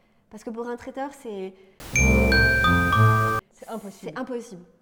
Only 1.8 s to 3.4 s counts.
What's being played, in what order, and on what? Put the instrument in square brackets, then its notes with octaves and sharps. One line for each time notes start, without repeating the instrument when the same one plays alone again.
[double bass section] C2 A2 [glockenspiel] D7
[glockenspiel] G6
[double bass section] F2 [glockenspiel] D#6
[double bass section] A2 [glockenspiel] D6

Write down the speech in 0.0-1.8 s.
Parce que pour un traiteur, c'est,